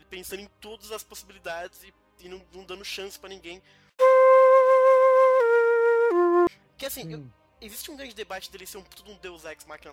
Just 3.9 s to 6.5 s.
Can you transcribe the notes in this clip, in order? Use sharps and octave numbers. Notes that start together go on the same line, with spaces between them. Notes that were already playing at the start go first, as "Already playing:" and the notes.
C5
A#4
F4